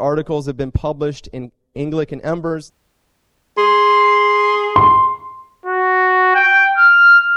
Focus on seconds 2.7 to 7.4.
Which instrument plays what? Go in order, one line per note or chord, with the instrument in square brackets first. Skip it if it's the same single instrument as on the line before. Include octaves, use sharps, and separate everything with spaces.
[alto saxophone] G#4 [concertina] C6
[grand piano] C6
[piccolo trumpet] F#4
G5
F6